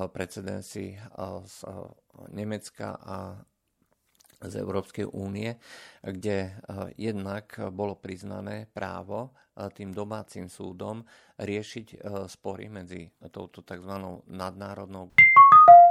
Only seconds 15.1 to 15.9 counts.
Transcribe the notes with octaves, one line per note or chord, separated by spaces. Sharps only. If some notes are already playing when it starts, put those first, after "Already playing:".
C7
C#6
D#6
F5